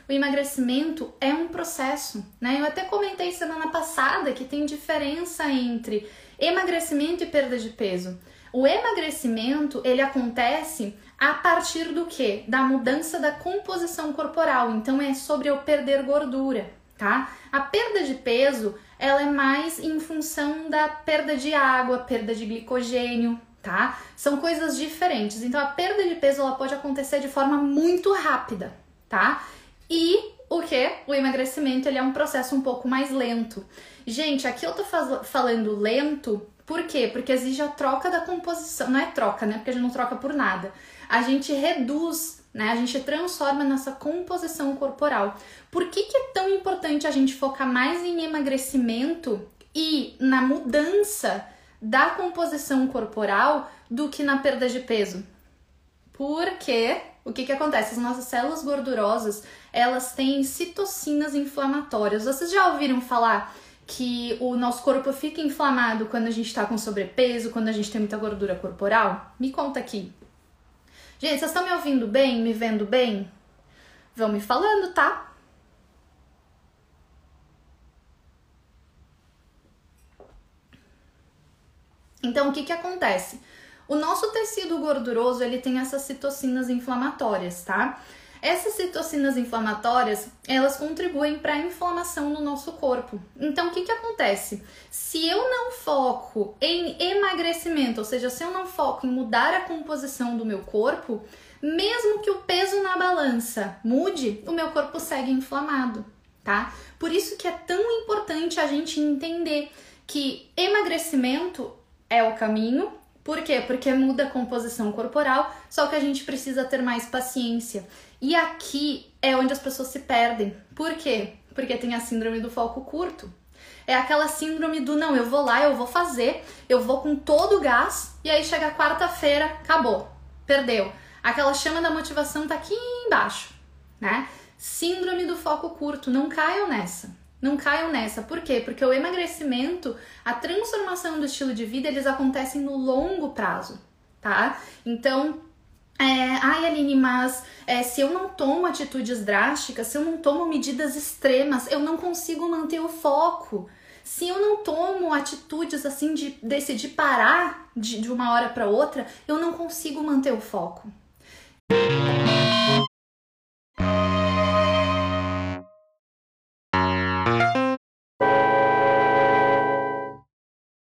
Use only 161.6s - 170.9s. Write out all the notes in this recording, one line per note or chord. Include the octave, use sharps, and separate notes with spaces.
G2 F4 G4 A#4 C5
A#2 C#3
F#5
A#3 E5
C6
C#3
F#2 D#5 C6
F#2
A#2
F5
C4
C#2 A2 C#3 G5 B5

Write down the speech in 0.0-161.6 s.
O emagrecimento é um processo, né? Eu até comentei semana passada que tem diferença entre emagrecimento e perda de peso. O emagrecimento, ele acontece a partir do que? Da mudança da composição corporal. Então é sobre eu perder gordura, tá? A perda de peso, ela é mais em função da perda de água, perda de glicogênio, tá? São coisas diferentes. Então a perda de peso ela pode acontecer de forma muito rápida, tá? E o que? O emagrecimento ele é um processo um pouco mais lento. Gente, aqui eu tô falando lento, por quê? Porque exige a troca da composição. Não é troca, né? Porque a gente não troca por nada. A gente reduz, né? A gente transforma nessa composição corporal. Por que, que é tão importante a gente focar mais em emagrecimento e na mudança da composição corporal do que na perda de peso. Porque o que, que acontece? As nossas células gordurosas elas têm citocinas inflamatórias. Vocês já ouviram falar que o nosso corpo fica inflamado quando a gente está com sobrepeso, quando a gente tem muita gordura corporal? Me conta aqui. Gente, vocês estão me ouvindo bem? Me vendo bem? Vão me falando, tá? Então, o que, que acontece? O nosso tecido gorduroso ele tem essas citocinas inflamatórias, tá? Essas citocinas inflamatórias, elas contribuem para a inflamação no nosso corpo. Então, o que, que acontece? Se eu não foco em emagrecimento, ou seja, se eu não foco em mudar a composição do meu corpo, mesmo que o peso na balança mude, o meu corpo segue inflamado, tá? Por isso que é tão importante a gente entender que emagrecimento é o caminho. Por quê? Porque muda a composição corporal, só que a gente precisa ter mais paciência. E aqui é onde as pessoas se perdem. Por quê? Porque tem a síndrome do foco curto. É aquela síndrome do não, eu vou lá, eu vou fazer, eu vou com todo o gás e aí chega quarta-feira, acabou, perdeu. Aquela chama da motivação tá aqui embaixo, né? Síndrome do foco curto, não caiam nessa. Não caiam nessa. Por quê? Porque o emagrecimento, a transformação do estilo de vida, eles acontecem no longo prazo, tá? Então, é, ai, Aline, mas é, se eu não tomo atitudes drásticas, se eu não tomo medidas extremas, eu não consigo manter o foco. se eu não tomo atitudes assim de decidir parar de, de uma hora para outra, eu não consigo manter o foco.